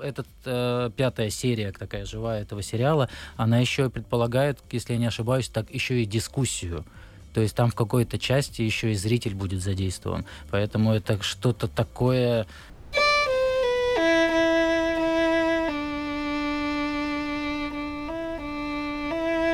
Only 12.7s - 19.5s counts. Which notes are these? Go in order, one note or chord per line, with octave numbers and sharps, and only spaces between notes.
D5
C5
B4
E4
E4
E4
D4
D4
E4
D4
E4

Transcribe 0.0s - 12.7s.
этот э, пятая серия такая живая этого сериала, она еще предполагает, если я не ошибаюсь, так еще и дискуссию. То есть там в какой-то части еще и зритель будет задействован. Поэтому это что-то такое,